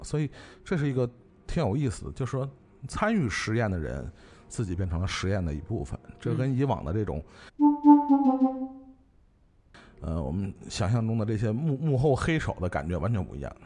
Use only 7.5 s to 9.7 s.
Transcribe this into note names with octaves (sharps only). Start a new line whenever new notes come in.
D4
D4
C#4
C4
C4